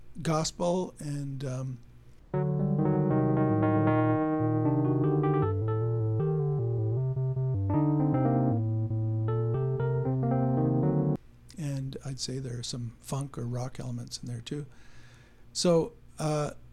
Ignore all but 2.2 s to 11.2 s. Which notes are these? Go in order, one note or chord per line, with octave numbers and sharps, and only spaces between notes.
D3 F#3
G3
D#3
F#3
C3 D#3
D#3
A2
D#3
D3
A#2 D#3
A#2
C3 D4
F#4
D3 G4
G4
G4
G2 A4
A2
A4
A#2
A2
D#3 G4
D3
A#2
A2
A#2
C3
C3
C3
G2
D4
D3 D#4
C4
C3 C4
A#3
A2
A2
A#2 A4
C3 G4
C3 A#4
C3 C4
A#3
C4
D#3
D3 F#3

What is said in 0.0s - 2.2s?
gospel and um,